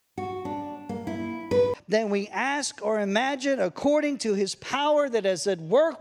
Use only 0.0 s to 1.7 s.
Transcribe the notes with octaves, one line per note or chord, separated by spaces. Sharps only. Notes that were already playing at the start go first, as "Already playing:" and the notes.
F#4
D4
A#3
E4
B4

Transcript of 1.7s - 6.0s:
than we ask or imagine according to his power that is at work